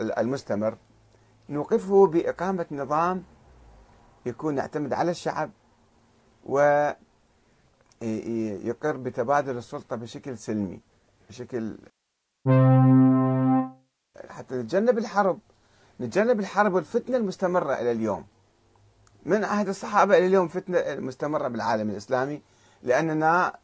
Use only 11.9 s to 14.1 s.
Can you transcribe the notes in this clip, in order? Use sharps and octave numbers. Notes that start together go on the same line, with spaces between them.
C3 C4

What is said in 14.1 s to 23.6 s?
حتى نتجنب الحرب نتجنب الحرب والفتنة المستمرة إلى اليوم. من عهد الصحابة إلى اليوم فتنة مستمرة بالعالم الإسلامي لأننا